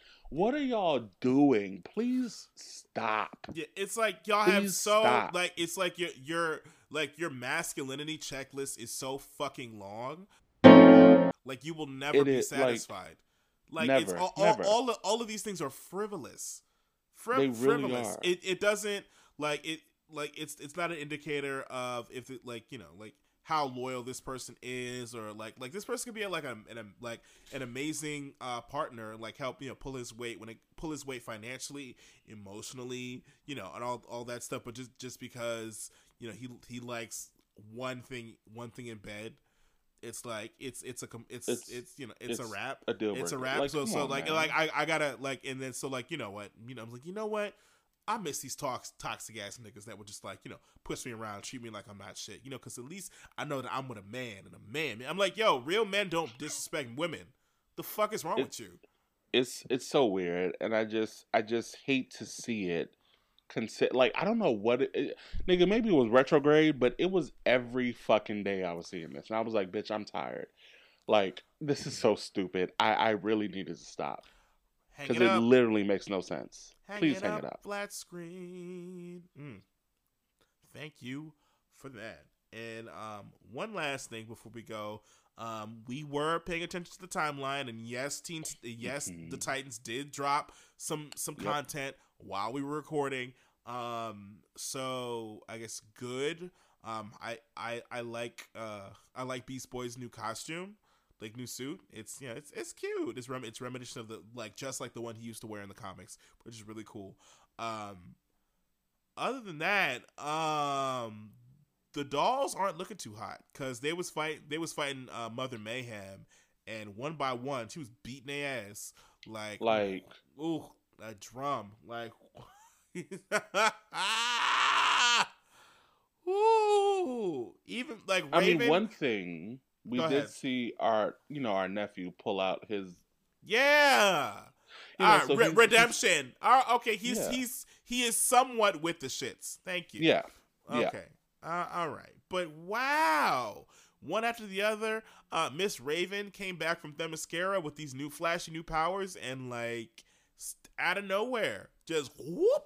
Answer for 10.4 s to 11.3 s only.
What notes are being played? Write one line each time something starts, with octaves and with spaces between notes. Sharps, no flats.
F3 A3 C4 C#4 D#4 F4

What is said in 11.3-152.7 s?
Like you will never It be is, satisfied. Like, it's never, all, never. all all of, all of these things are frivolous. Fri- They really frivolous. are. It it doesn't like it like it's it's not an indicator of if it like you know like how loyal this person is or like like this person could be like a, an, a like an amazing uh partner and like help you know pull his weight when it pull his weight financially emotionally you know and all all that stuff but just just because you know he he likes one thing one thing in bed it's like it's it's a com- it's it's, It's- you know it's, a wrap. a deal it's a wrap. Like, so so on, like man. like I, I gotta like and then so like you know what? You know I'm like you know what I miss these talks toxic ass niggas that would just like you know push me around treat me like I'm not shit you know because at least I know that I'm with a man and a man I'm like yo real men don't disrespect women the fuck is wrong It- with you It's it's so weird, and I just I just hate to see it. Consi- like I don't know what it, it, nigga. Maybe it was retrograde, but it was every fucking day I was seeing this, and I was like, bitch, I'm tired. Like this is so stupid. I I really needed to stop because it it literally makes no sense. Hang Please it hang up, it up. flat screen mm. thank you for that and um one last thing before we go um we were paying attention to the timeline and yes teens yes the titans did drop some some Mm-hmm. Yep. content while we were recording um so i guess good um i i i like uh i like beast boy's new costume like new suit. It's yeah it's it's cute. It's rem- it's reminiscent of the like just like the one he used to wear in the comics which is really cool. Um other than that um the dolls aren't looking too hot because they was fight they was fighting uh, Mother Mayhem, and one by one she was beating their ass like Like. ooh a drum like ooh even like I mean, one thing we Go did ahead. see our you know our nephew pull out his yeah. You know, All right, so re- he's- redemption. All right, okay, he's Yeah. he's he is somewhat with the shits. Thank you. yeah yeah Okay. Uh, all right. But wow. One after the other, uh, Miss Raven came back from Themyscira with these new flashy new powers and like out of nowhere, just whoop.